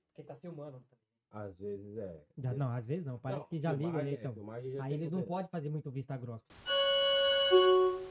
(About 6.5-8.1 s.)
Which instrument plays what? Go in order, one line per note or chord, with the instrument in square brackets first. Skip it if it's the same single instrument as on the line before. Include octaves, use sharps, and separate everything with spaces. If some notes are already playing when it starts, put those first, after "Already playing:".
[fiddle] C#5 F#6
[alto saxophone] F#4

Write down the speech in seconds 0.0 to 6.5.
Porque tá filmando. Às vezes é. Já, não, às vezes não. Parece Não, que já liga ali, é, então. filmagem já Aí eles não poder. podem fazer muito vista grossa.